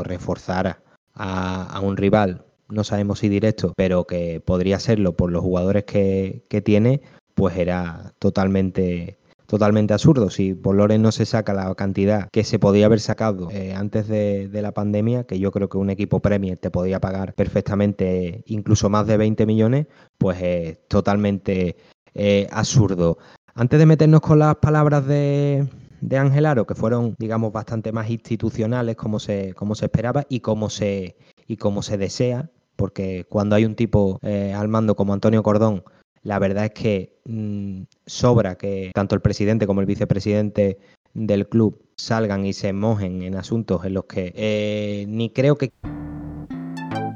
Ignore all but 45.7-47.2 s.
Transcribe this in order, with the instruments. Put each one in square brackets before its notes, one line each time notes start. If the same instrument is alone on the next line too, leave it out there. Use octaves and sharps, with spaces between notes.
[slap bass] D1 D#2 D4
E3 C4
[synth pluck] A5
A2 G5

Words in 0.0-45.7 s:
reforzar a, a, un rival, no sabemos si directo, pero que podría serlo por los jugadores que, que tiene, pues era totalmente totalmente absurdo. Si por Loren no se saca la cantidad que se podía haber sacado eh, antes de, la pandemia, que yo creo que un equipo Premier te podía pagar perfectamente incluso más de 20 millones, pues es totalmente eh, absurdo. Antes de meternos con las palabras de, de Ángel Aro, que fueron, digamos, bastante más institucionales como se, como se esperaba y como se, y como se desea, porque cuando hay un tipo eh, al mando como Antonio Cordón, la verdad es que mmm, sobra que tanto el presidente como el vicepresidente del club salgan y se mojen en asuntos en los que eh, ni creo que